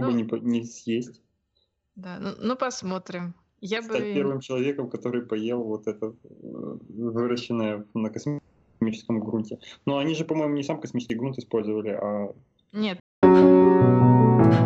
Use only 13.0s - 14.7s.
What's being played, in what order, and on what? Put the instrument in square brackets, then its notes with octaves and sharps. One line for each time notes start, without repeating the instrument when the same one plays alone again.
[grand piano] F#3 [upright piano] C#4
[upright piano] C#4
G4
B2
B2
A3
[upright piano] A2 [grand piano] E3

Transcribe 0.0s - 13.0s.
ну, бы не, не съесть? Да, ну, ну посмотрим. Я Стать бы... первым человеком, который поел вот это э, выращенное на космическом грунте. Но они же, по-моему, не сам космический грунт использовали, а... Нет,